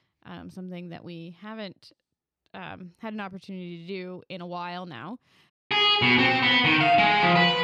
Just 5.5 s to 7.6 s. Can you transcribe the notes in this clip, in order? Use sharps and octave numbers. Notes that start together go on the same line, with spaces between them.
G#4
B2
C4
B3
D#3
F5
G#3
F3
B4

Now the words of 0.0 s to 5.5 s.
um, something that we haven't um, had an opportunity to do in a while now.